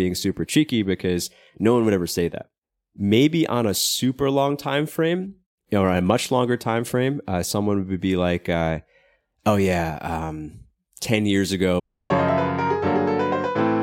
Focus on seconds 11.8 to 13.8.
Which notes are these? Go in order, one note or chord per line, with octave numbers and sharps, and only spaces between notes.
F#2 C#3 F3 C#5
D#5
E5
B4
A#4
G#4
G2 D3 F#3 A#3 A4
G#4
A4
B4
C5
B4
A2 E3 A3 C4 B4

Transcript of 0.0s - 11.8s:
being super cheeky because no one would ever say that. Maybe on a super long time frame, you know, or a much longer time frame, uh, someone would be like, uh, "Oh yeah, um, 10 years ago